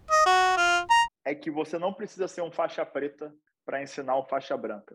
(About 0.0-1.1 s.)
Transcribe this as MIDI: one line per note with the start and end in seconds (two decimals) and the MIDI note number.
0.11 0.23 75
0.26 0.55 66
0.57 0.79 65
0.90 1.02 82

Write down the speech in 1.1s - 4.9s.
é que você não precisa ser um faixa preta para ensinar um faixa branca.